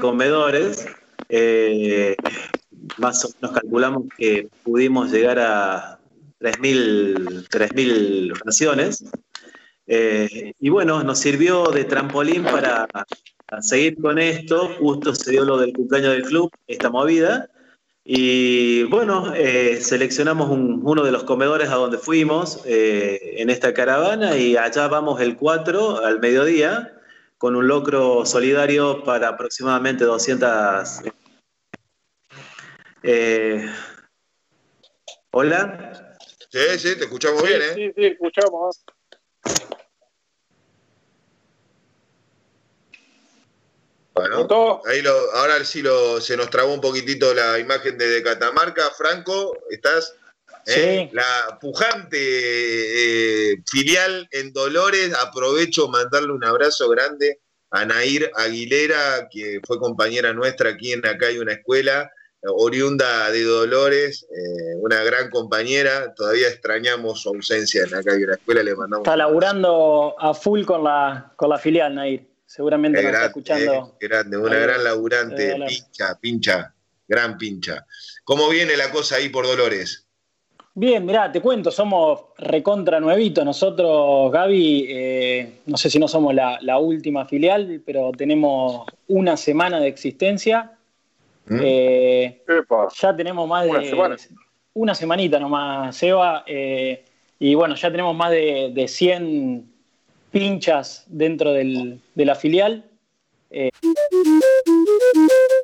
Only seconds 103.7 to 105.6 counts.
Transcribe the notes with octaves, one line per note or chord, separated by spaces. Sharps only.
E4
D5
F#4
D#4
C5
E4
G#4
B4
D#4
C5
C5